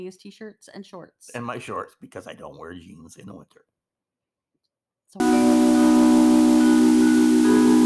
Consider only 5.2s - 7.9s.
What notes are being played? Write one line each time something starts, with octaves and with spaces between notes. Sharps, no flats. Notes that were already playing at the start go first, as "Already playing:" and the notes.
Already playing: B3 D#4 F#4 F#5
D5
B3 D#4 F#4
B3 D#4 F#4
F#4
B3 D#4 F#4 G#4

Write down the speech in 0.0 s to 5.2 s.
his t shirts and shorts. And my shorts because I don't wear jeans in the winter. so